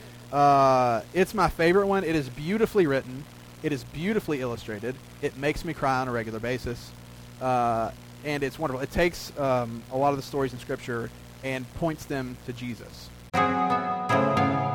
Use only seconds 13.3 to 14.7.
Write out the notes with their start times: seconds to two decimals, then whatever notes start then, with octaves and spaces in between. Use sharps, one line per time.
13.34 F#3 C4 F#4 G#4
13.70 B3 E5
14.09 A2 C#3 F3 E4 G#4
14.37 A2 C#3 B3 F5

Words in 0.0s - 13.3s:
Uh, it's my favorite one. It is beautifully written. It is beautifully illustrated. It makes me cry on a regular basis, uh, and it's wonderful. It takes um, a lot of the stories in Scripture and points them to Jesus